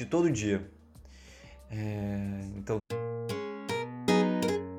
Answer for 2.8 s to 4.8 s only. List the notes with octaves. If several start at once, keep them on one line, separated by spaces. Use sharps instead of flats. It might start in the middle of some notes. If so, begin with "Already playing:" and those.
A#2
G#3 C#4
B2 A#4
F#3 B3 D#4 G#4
A#4
F#2 G#4